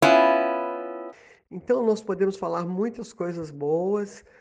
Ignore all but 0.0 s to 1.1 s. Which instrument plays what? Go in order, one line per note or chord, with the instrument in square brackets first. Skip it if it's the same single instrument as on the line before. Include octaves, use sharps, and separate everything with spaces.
[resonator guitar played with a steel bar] B3 C#4 E4 F4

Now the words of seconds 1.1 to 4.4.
Então, nós podemos falar muitas coisas boas.